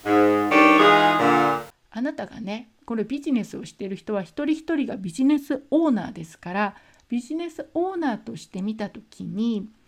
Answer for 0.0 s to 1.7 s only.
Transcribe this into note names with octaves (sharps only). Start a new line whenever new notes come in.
G#2
G2 D#3 G4 A4 C#5 D5
E3 G#3 D#4 F4 G#4
A#2 D3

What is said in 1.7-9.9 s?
あなたがねこれビジネスをしている人は一人一人がビジネスオーナーですからビジネスオーナーとして見た時に